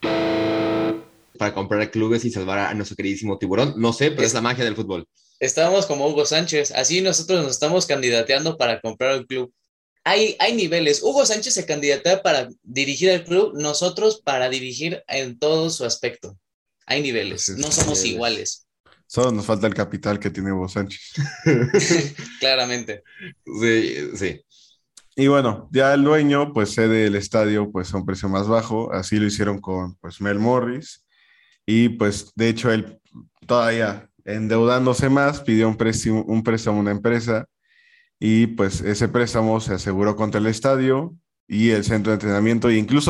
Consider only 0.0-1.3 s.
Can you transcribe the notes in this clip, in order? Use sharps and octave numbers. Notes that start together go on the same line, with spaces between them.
E4 A4 A#4 C5 E5